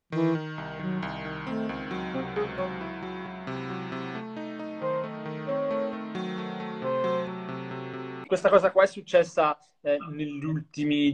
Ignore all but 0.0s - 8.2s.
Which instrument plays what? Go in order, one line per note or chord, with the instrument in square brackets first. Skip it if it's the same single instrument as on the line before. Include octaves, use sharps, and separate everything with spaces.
[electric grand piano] D#3 [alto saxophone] E3
[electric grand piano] D#3
C2
[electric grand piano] D#3 [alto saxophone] F#3
[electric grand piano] C2
D#3
[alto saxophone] A3 [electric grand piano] C4
[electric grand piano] C#2
F#3
[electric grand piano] C3 [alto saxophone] C4
[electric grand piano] C#2 [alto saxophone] G#4
[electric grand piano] F#3 [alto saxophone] C#5
[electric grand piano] E4
F#3
F#3
C3
F#3
C3
A3
D#4
D#4
[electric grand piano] D#3 [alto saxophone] C5
[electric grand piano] A3
D#3
[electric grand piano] C4 [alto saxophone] C#5
[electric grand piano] A3
A3
F#3
A3
A3
[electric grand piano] C3 [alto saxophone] C5
[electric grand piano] F#3
F#3
C3
C3
C3